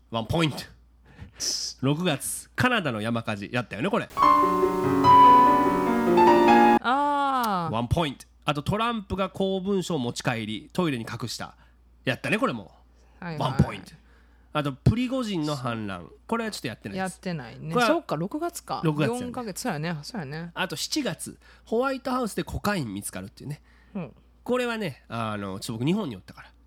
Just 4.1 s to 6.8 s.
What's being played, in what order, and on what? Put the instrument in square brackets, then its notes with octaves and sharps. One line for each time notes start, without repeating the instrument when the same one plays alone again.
[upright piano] C#6
D4 C6
F#3
F#3
C#3
C#3 B5
B3
D4
F#3
A#3
F3
A5
D4 A#5
A#3 G#5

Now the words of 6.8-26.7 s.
ああワンポイント。あとトランプが公文書を持ち帰りトイレに隠した。やったねこれも。はいワンポイント。あとプリゴジンの反乱。これはちょっとやってないやっですてないね。そうか6月か。6月やね。4ヶ月。そうやね。そうやね。あと7月ホワイトハウスでコカイン見つかるっていうね。うんこれはねあのちょっと僕日本におったか